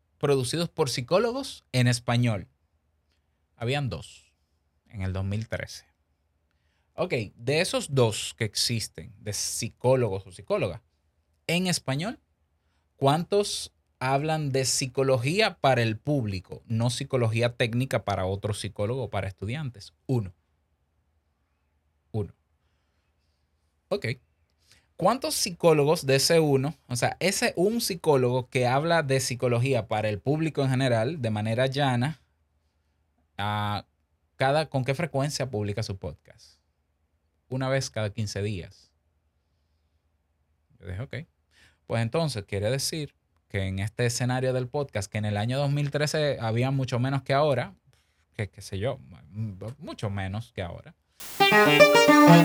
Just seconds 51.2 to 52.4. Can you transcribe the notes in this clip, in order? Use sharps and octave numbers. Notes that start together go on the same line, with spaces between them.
G4
G#3
D3
D5
A#4
D4
E3